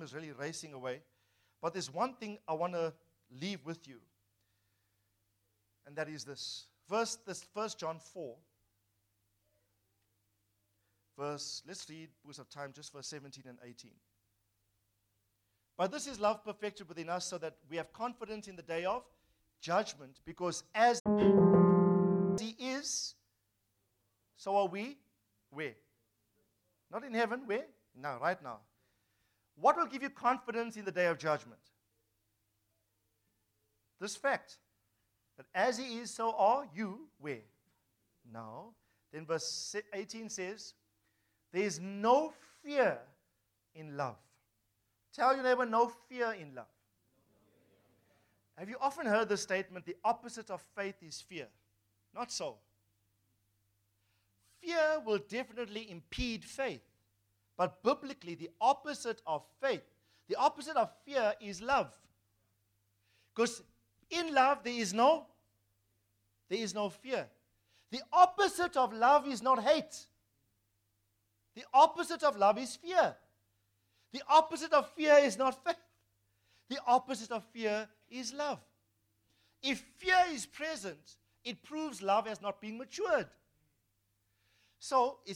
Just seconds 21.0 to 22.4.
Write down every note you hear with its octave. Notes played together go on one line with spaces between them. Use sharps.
G#3
G3
F3
F3